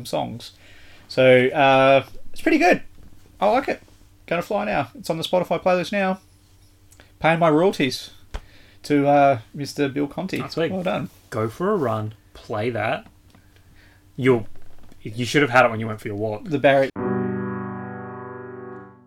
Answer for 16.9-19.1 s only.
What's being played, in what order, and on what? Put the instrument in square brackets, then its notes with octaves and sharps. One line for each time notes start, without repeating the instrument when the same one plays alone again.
[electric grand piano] G2 B2